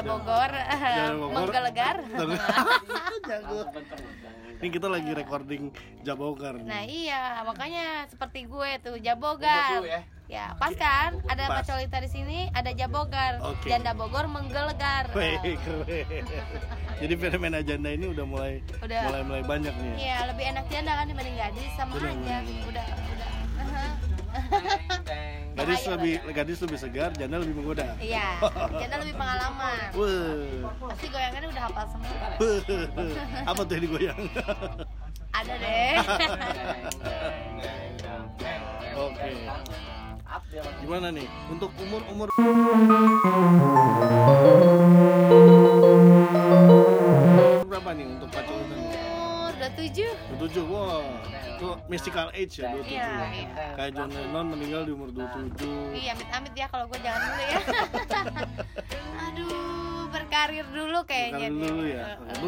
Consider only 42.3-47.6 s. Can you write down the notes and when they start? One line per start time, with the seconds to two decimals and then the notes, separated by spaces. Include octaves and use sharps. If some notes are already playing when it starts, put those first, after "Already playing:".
Already playing: C#6
42.38 A#3
42.55 A#3
42.73 A3
42.89 A3 D#6
43.07 C#6
43.24 F#3 C6
43.42 F3
43.59 C#3
43.76 C3 A5
43.87 A2
43.93 A#2
44.02 D#5
44.10 A#2
44.27 C#3 C#5
44.45 D#3 C5
44.57 F#3
44.62 F3 C5
44.79 F3
45.31 A#4
45.48 A#4
45.65 A#4
45.83 F3 C5
46.35 D#5
46.51 C#5
46.69 A#4
46.87 F#3
46.99 F3
47.13 C#3
47.25 F3
47.37 F#3 C5